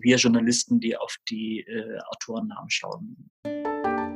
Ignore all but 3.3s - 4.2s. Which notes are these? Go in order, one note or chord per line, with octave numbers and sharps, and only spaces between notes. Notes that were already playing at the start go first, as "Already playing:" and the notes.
D4
A4 A5
A#3 G4 G5
A5